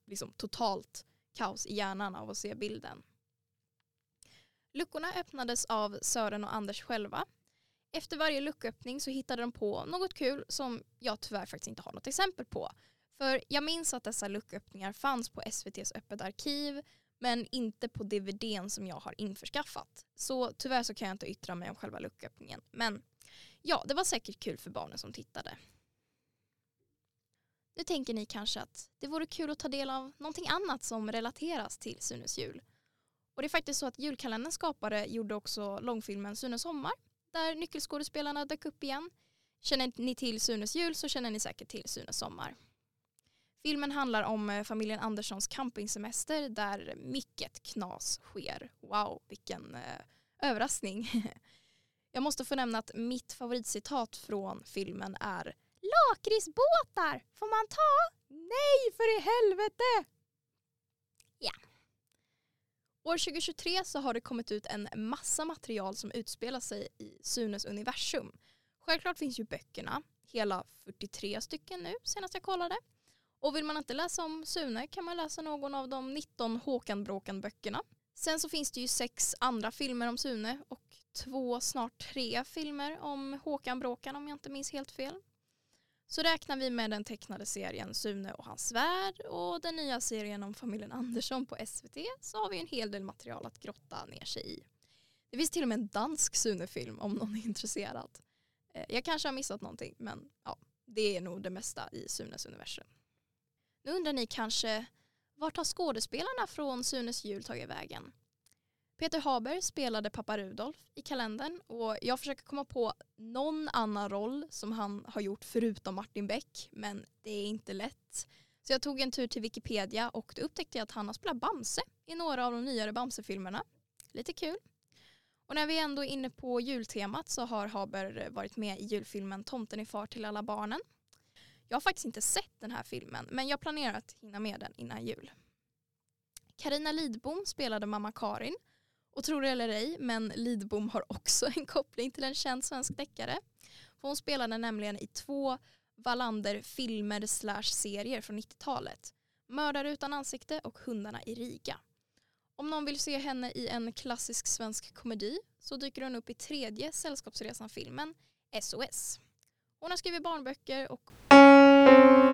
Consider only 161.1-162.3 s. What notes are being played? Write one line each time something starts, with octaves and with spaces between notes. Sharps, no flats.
C#4
C4